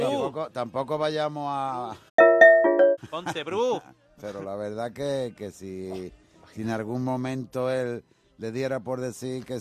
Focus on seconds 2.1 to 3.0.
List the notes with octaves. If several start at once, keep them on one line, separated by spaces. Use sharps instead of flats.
F4 A#4 C#5 E5
E5
D4 F4 G#4 C#5
C#5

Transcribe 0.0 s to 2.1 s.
tampoco, tampoco vayamos a...